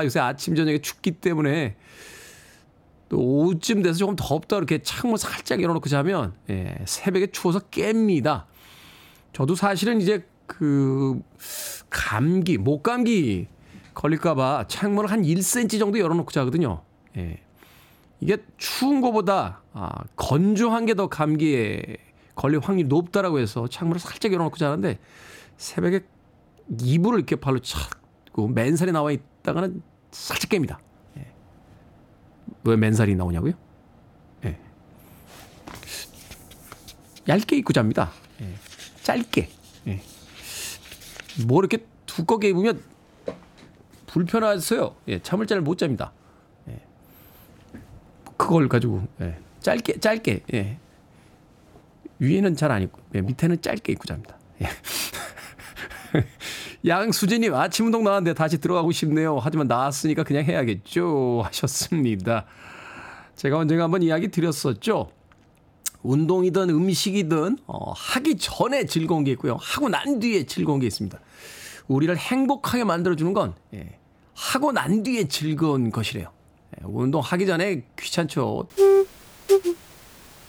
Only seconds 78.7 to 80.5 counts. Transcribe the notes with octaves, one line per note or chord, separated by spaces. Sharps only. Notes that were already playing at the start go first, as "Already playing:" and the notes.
G4
G4
F4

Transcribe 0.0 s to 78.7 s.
요새 아침, 저녁에 춥기 때문에 또 오후쯤 돼서 조금 덥다 이렇게 창문 살짝 열어놓고 자면 예, 새벽에 추워서 깹니다. 저도 사실은 이제 그 감기, 목감기 걸릴까봐 창문을 한 1cm 정도 열어놓고 자거든요. 예. 이게 추운 거보다 아, 건조한 게 더 감기에 걸릴 확률이 높다라고 해서 창문을 살짝 열어놓고 자는데 새벽에 이불을 이렇게 발로 차고 맨살이 나와 있다가는 살짝 깹니다. 예. 왜 맨살이 나오냐고요? 예. 얇게 입고 잡니다. 예. 짧게. 예. 뭐 이렇게 두껍게 입으면 불편하세요. 예, 잠을 잘 못 잡니다. 예. 그걸 가지고 예, 짧게 짧게 예. 위에는 잘 안 입고 예, 밑에는 짧게 입고 잡니다. 예. 양수진님 아침 운동 나왔는데 다시 들어가고 싶네요. 하지만 나왔으니까 그냥 해야겠죠 하셨습니다. 제가 언젠가 한번 이야기 드렸었죠. 운동이든 음식이든 어, 하기 전에 즐거운 게 있고요. 하고 난 뒤에 즐거운 게 있습니다. 우리를 행복하게 만들어주는 건 예, 하고 난 뒤에 즐거운 것이래요. 예, 운동하기 전에 귀찮죠.